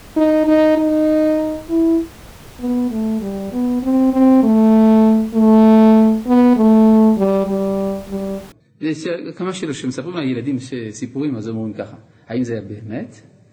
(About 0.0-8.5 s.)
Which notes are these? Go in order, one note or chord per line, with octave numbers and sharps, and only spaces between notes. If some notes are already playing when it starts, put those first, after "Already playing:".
D#4
D#4
D#4
E4
B3
A3
G3
B3
C4
C4
A3
A3
B3
A3
G3
G3
G3